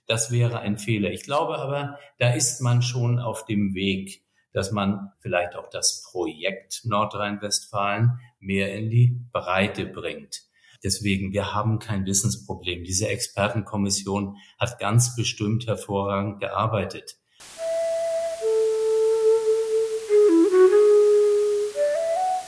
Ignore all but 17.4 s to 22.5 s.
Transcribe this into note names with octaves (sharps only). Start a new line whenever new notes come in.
E5
A4
G#4
E4
G#4
F#4
G#4
D5
E5
F#5